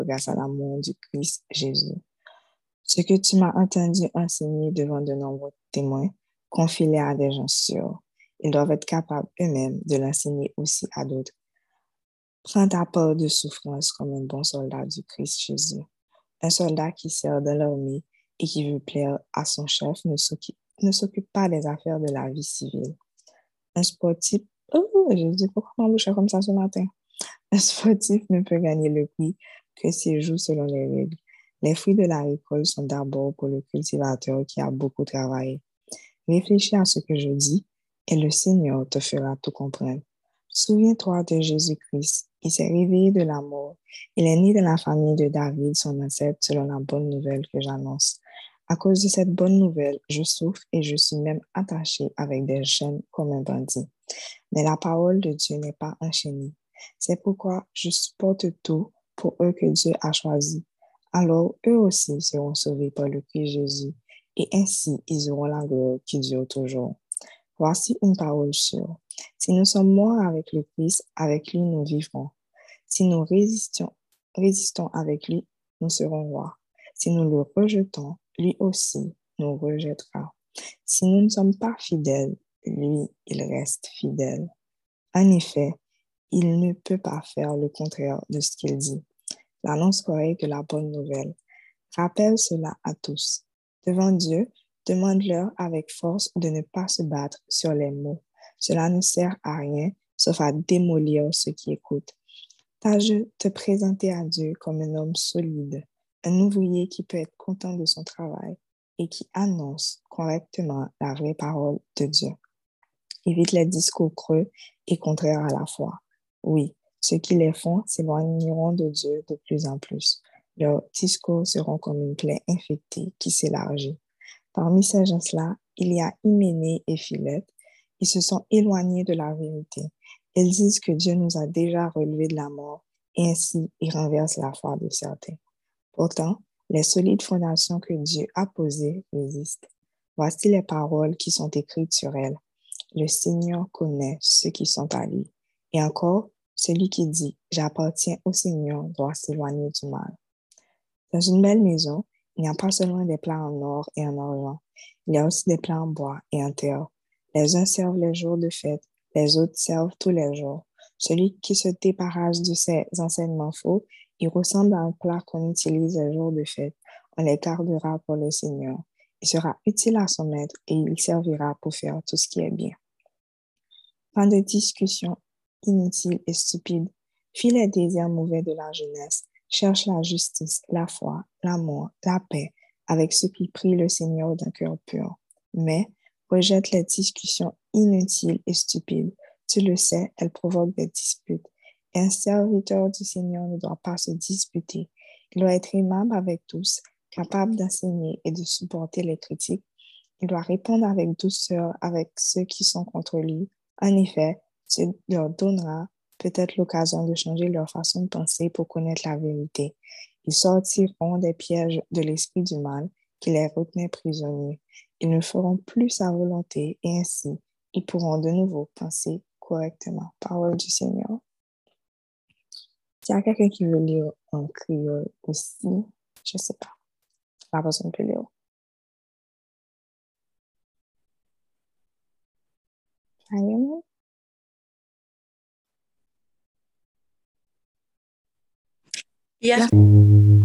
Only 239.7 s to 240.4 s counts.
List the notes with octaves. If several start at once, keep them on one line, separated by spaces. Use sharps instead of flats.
G#2